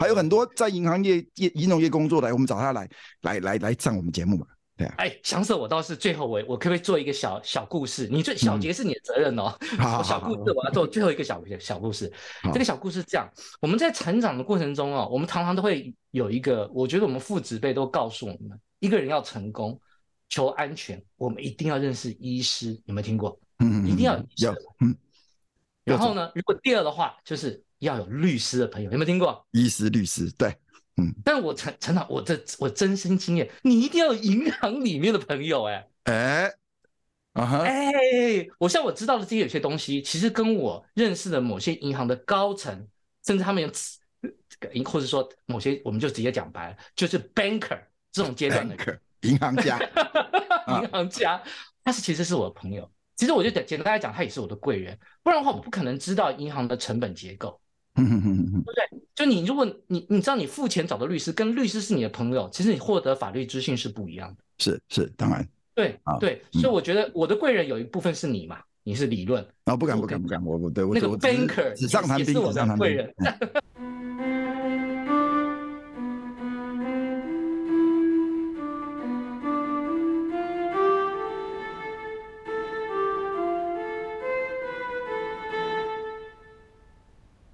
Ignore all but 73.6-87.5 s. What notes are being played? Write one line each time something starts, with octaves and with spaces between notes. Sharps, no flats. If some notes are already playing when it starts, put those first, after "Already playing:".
B3
C4
C4
D4
B3
B3
C4
E4
E4
E4
D4
B3
D4
E4
F4
G4
A4
A4
G4
F4
A4
C5
B4
A4
A4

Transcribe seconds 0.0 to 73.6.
还有很多在银行业业银融业工作的，我们找他来来来来上我们节目嘛。对啊，哎，想死我倒是最后我我可不可以做一个小小故事？你最小节是你的责任哦。好， 小故事我要做最后一个小小故事。这个小故事这样，我们在成长的过程中哦，我们常常都会有一个，我觉得我们父执辈都告诉我们，一个人要成功、求安全，我们一定要认识医师。有没有听过？嗯，一定要医师。嗯。然后呢，如果第二的话，就是要有律师的朋友，有没有听过？医师、律师，对，嗯。但我陈陈导，我这我真心经验，你一定要有银行里面的朋友、欸，哎，哎，啊哈，哎，我像我知道的这些有些东西，其实跟我认识的某些银行的高层，甚至他们 或者说某些，我们就直接讲白了，就是 banker 这种阶段的人。银行家，银行家，他是其实是我的朋友。其实我就简简单来讲，他也是我的贵人，不然的话，我不可能知道银行的成本结构，对不对？就你，如果你你知道你付钱找的律师，跟律师是你的朋友，其实你获得法律资讯是不一样的。是是，当然，对对，所以我觉得我的贵人有一部分是你嘛，你是理论。啊，不敢不敢不敢，我我对我那个 banker 纸上谈兵，也是我的贵人。